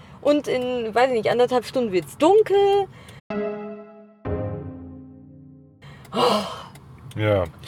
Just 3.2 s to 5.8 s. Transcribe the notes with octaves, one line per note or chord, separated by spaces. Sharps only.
G#3 E5
F2 G#2 D3 C4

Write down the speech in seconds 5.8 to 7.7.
Oh. Ja,